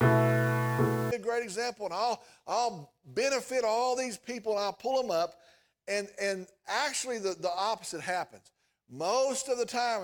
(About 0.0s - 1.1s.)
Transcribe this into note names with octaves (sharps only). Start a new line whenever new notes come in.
B2 A3 E4
B2 A3 E4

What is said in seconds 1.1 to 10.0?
a great example and I'll, I'll benefit all these people and I'll pull them up. And, and actually, the, the opposite happens. Most of the time,